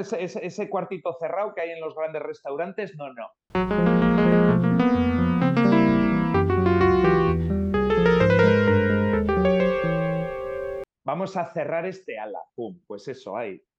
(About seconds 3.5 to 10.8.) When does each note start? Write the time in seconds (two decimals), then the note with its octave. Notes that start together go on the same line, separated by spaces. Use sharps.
3.55 A1 F#3
3.71 G#3
3.78 F3
3.86 A#3
4.01 A#1 A#3
4.18 G#3
4.25 F3
4.32 G#3
4.48 B2 A3
4.64 A#3
4.71 C4
4.79 B3
4.95 F2
5.18 F3
5.41 C#3 C4
5.57 A#3
5.65 G3
5.72 E4
5.88 A1
6.11 E3
6.34 F#2 G4
6.50 F#4
6.58 F#3
6.66 F4
6.81 C#2 F#4
7.04 E3 G4
7.27 E2
7.50 G3
7.74 C2 G#4
7.90 A4
7.97 F3
8.06 A#4
8.20 G#2 C5
8.30 B4
8.39 A#4
8.44 G#3 B4
8.67 G2 A#4
8.90 G#3
9.13 D#2 A4
9.29 G4
9.37 F#3
9.45 C#5
9.60 G#1 C5
9.84 E3